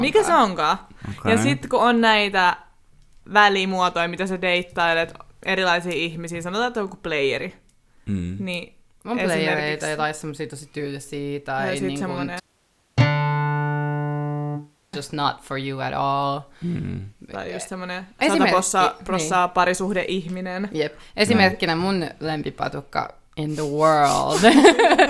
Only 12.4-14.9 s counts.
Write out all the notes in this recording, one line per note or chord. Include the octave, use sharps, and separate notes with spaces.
D3 D4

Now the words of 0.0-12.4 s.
Mikä se onkaan. Okay. Ja sitten kun on näitä välimuotoja, mitä sä deittailet, erilaisia ihmisiä, sanotaan, että on joku playeri, mm. niin on playereita tai semmoisia tosi tyylisiä tai niin semmoinen...